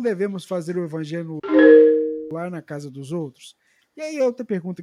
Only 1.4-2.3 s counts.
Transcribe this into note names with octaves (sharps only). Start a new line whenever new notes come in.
G4
D#4
C5
A#4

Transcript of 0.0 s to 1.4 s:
devemos fazer o evangelho no